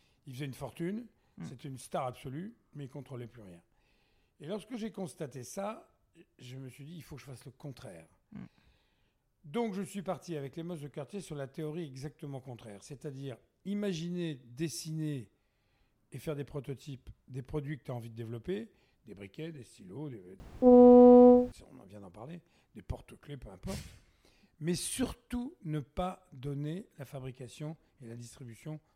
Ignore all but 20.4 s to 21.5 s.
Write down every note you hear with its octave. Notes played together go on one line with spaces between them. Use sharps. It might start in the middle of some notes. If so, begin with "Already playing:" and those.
B3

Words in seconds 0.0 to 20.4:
Il faisait une fortune, Mm. c'était une star absolue, mais il contrôlait plus rien. Et lorsque j'ai constaté ça, je me suis dit, il faut que je fasse le contraire. Mm. Donc je suis parti avec les mosses de quartier sur la théorie exactement contraire, c'est-à-dire imaginer, dessiner et faire des prototypes des produits que tu as envie de développer, des briquets, des stylos, des-